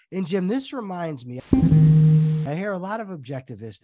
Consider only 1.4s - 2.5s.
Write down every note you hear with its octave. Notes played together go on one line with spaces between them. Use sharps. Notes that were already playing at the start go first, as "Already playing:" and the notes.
C4
E3
D#3